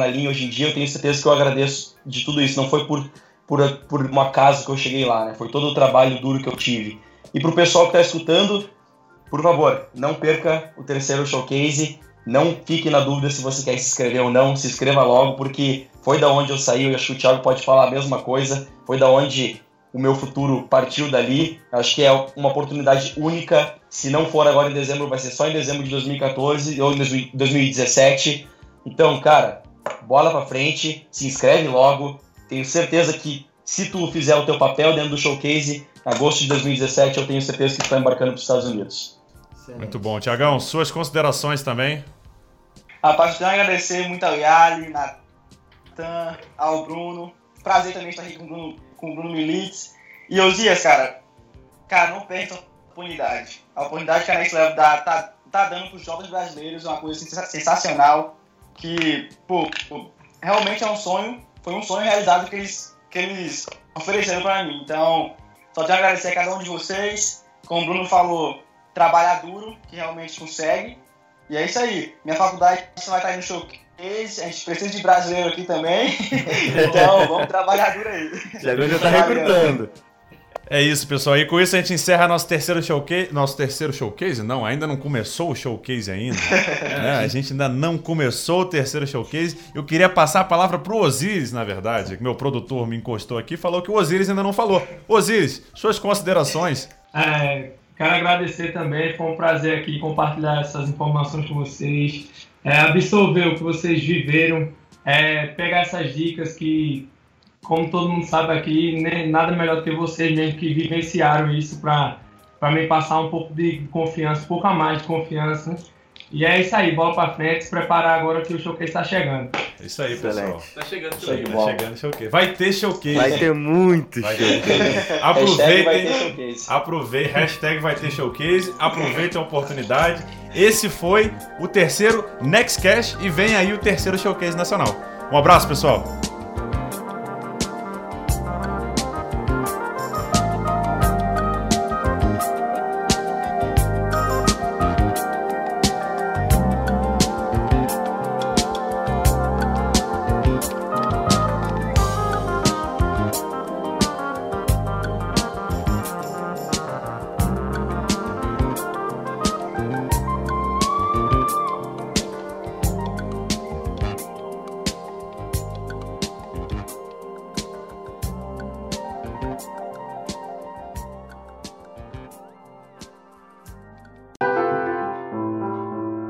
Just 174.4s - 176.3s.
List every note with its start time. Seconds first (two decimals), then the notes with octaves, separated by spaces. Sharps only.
174.41 C3 G4 B4
174.56 F4 A4
174.71 C3
174.86 F4
175.01 G3
175.31 A2
175.61 G3
175.91 A2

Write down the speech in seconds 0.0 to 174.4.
na linha hoje em dia, eu tenho certeza que eu agradeço de tudo isso. Não foi por, por, por um acaso que eu cheguei lá, né? Foi todo o trabalho duro que eu tive. E pro pessoal que está escutando, por favor, não perca o terceiro showcase. Não fique na dúvida se você quer se inscrever ou não. Se inscreva logo, porque foi da onde eu saí. Eu acho que o Thiago pode falar a mesma coisa. Foi da onde o meu futuro partiu dali. Acho que é uma oportunidade única. Se não for agora em dezembro, vai ser só em dezembro de 2014 ou em 2017. Então, cara, bola pra frente, se inscreve logo. Tenho certeza que se tu fizer o teu papel dentro do showcase, agosto de 2017, eu tenho certeza que tu tá embarcando para os Estados Unidos. Muito bom. Tiagão, suas considerações também. Rapaz, a agradecer muito ao Yali, Natan, ao Bruno. Prazer também estar aqui com o Bruno, com o Bruno Militz. E Osias, cara, cara, não perca a oportunidade. A oportunidade que a Level dá, tá, tá dando para os jovens brasileiros é uma coisa sensa- sensacional. Que, pô, pô, realmente é um sonho. Foi um sonho realizado que eles, que eles ofereceram para mim. Então, só tenho a agradecer a cada um de vocês. Como o Bruno falou, trabalhar duro, que realmente consegue. E é isso aí. Minha faculdade vai estar aí no showcase. A gente precisa de brasileiro aqui também. então, vamos trabalhar duro aí. Tiagão já tá Valeu. recrutando. É isso, pessoal. E com isso a gente encerra nosso terceiro showcase. Nosso terceiro showcase? Não, ainda não começou o showcase ainda. né? A gente ainda não começou o terceiro showcase. Eu queria passar a palavra pro Osiris, na verdade, que meu produtor me encostou aqui e falou que o Osiris ainda não falou. Osiris, suas considerações. É, quero agradecer também, foi um prazer aqui compartilhar essas informações com vocês, é, absorver o que vocês viveram, é, pegar essas dicas que, como todo mundo sabe aqui, nem, nada melhor do que vocês mesmo que vivenciaram isso para me passar um pouco de confiança, um pouco a mais de confiança. E é isso aí, bola para frente, se preparar agora que o showcase está chegando. É isso aí, pessoal. Excelente. Tá chegando também. Tá chegando showcase. Vai ter showcase. Vai ter muito Vai show. ter. Hashtag vai ter Aproveitem. showcase. Aproveitem, hashtag vai ter showcase, aproveitem a oportunidade. Esse foi o terceiro Next Cash e vem aí o terceiro showcase nacional. Um abraço, pessoal.